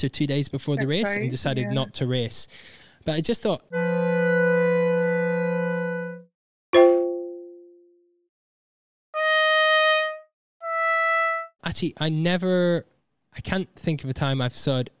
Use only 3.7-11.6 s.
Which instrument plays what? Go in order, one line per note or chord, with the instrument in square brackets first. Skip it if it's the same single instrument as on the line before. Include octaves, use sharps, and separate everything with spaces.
[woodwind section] F3 B4
[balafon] F4 C5 E5 G5
[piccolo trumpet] D#5
E5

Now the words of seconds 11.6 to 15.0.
actually, I never, I can't think of a time I've said,